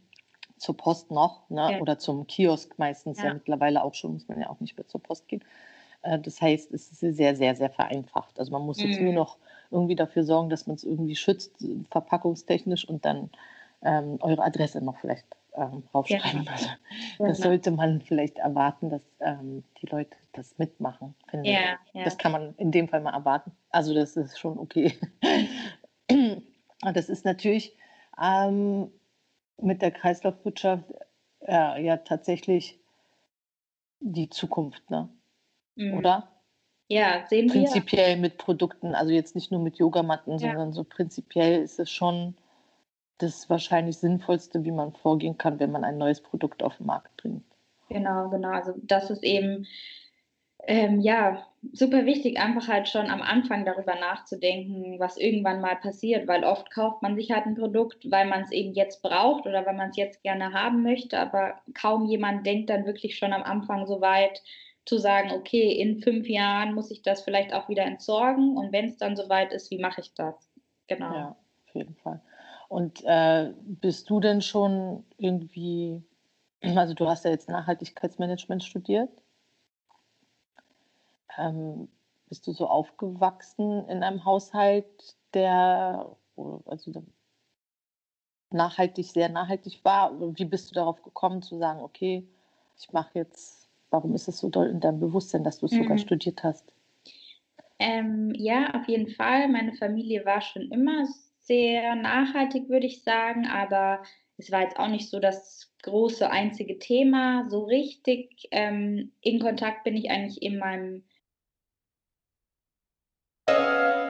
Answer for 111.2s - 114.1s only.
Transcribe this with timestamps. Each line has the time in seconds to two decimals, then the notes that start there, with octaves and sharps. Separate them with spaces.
113.48 B3 C#4 D#5 F5 E6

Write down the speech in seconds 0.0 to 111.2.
zur Post noch ne? Ja. oder zum Kiosk meistens ja. ja. mittlerweile auch schon, muss man ja auch nicht mehr zur Post gehen. Äh, das heißt, es ist sehr, sehr, sehr vereinfacht. Also man muss mhm. jetzt nur noch irgendwie dafür sorgen, dass man es irgendwie schützt, verpackungstechnisch und dann ähm, eure Adresse noch vielleicht ähm, raufschreiben. Ja. Also, das sollte man vielleicht erwarten, dass ähm, die Leute das mitmachen. Ja, ja. Das kann man in dem Fall mal erwarten. Also das ist schon okay. Das ist natürlich ähm, mit der Kreislaufwirtschaft äh, ja tatsächlich die Zukunft, ne? Mhm. oder? Ja, sehen prinzipiell wir. Prinzipiell mit Produkten, also jetzt nicht nur mit Yogamatten, ja. sondern so prinzipiell ist es schon das wahrscheinlich Sinnvollste, wie man vorgehen kann, wenn man ein neues Produkt auf den Markt bringt. Genau, genau. Also das ist eben ähm, ja, super wichtig, einfach halt schon am Anfang darüber nachzudenken, was irgendwann mal passiert, weil oft kauft man sich halt ein Produkt, weil man es eben jetzt braucht oder weil man es jetzt gerne haben möchte, aber kaum jemand denkt dann wirklich schon am Anfang so weit zu sagen, okay, in fünf Jahren muss ich das vielleicht auch wieder entsorgen und wenn es dann soweit ist, wie mache ich das? genau. Ja, auf jeden Fall. Und äh, bist du denn schon irgendwie, also du hast ja jetzt Nachhaltigkeitsmanagement studiert. Ähm, bist du so aufgewachsen in einem Haushalt, der also nachhaltig, sehr nachhaltig war? Wie bist du darauf gekommen zu sagen, okay, ich mache jetzt, warum ist es so doll in deinem Bewusstsein, dass du es mhm. sogar studiert hast? Ähm, ja, auf jeden Fall. Meine Familie war schon immer sehr nachhaltig, würde ich sagen, aber es war jetzt auch nicht so das große einzige Thema. So richtig ähm, in Kontakt bin ich eigentlich in meinem